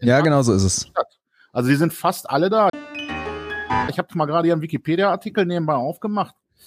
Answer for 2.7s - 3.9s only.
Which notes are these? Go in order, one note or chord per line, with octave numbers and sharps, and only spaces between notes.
D4
D#7 F#7
D#2 A#6
G#4
G#6
F#1 B2 G5 A5 B5